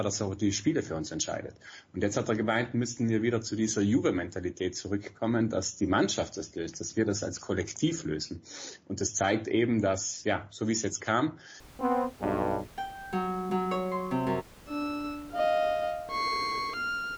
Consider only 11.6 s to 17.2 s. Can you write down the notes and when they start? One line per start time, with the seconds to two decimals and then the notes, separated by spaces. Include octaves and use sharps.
11.79 B3 C4
12.21 B1 G2
12.78 G5
13.13 F#3
13.51 F#3
13.71 C#5
13.92 C6
14.11 C3
14.27 F#2
14.68 D4 E6
15.32 D#5 F5
16.11 C#6 C7
16.76 F6